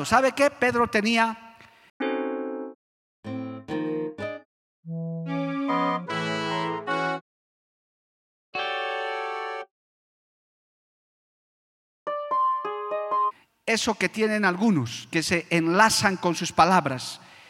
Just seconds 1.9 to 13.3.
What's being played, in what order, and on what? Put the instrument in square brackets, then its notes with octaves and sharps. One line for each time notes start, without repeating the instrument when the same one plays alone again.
[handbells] C4 C#4 D#4 F#4 A4 C5
[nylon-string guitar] A2 C4
D3 D#3 F3 A#3
D4 G#4 A#4 D5 D#5
[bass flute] E3
[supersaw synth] C#4 D6
[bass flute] F3 [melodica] B3 D#5 C6
[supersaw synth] A2 E3 [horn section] E4 [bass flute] G#4 [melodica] B4
[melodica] A#5 C6
[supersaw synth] E3 [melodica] C#4 F#5 [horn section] F#4
[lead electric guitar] F#4 G4 [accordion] A4 C#5 D5
[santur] D5
C6
G#4
D#5
C6